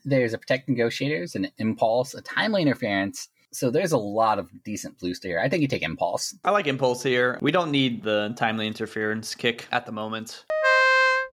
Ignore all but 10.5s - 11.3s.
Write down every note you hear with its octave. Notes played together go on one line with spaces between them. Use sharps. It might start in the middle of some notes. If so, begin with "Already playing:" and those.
Already playing: D#5
C5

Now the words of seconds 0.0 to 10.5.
There's a Protect Negotiators, an Impulse, a Timely Interference. So there's a lot of decent blues here. I think you take Impulse. I like Impulse here. We don't need the timely interference kick at the moment.